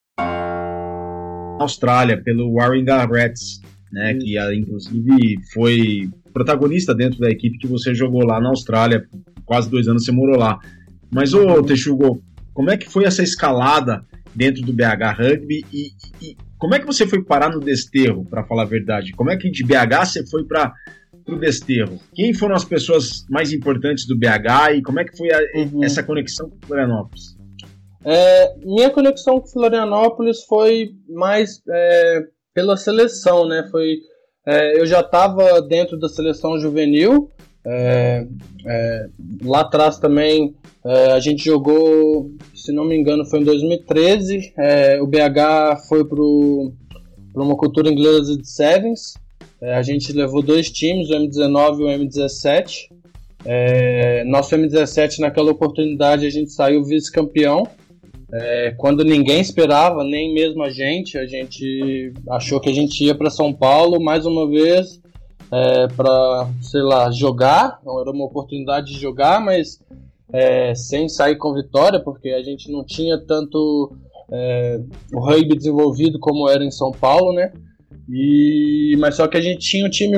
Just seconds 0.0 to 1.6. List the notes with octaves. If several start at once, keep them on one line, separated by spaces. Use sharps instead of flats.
F2 F5 C#6